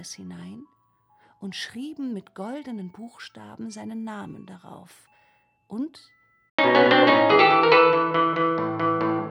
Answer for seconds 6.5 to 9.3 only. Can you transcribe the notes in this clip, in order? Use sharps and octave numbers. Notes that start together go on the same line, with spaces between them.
C#4 D#4
B2
B3 C#4
B2
C4 D4
A2 C#4 D#4
E3 G#4
G4 A4
E3
A#4
E3 A4 B4
E3
E3
E3
A2
E3
A2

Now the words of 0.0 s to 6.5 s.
es hinein und schrieben mit goldenen Buchstaben seinen Namen darauf, und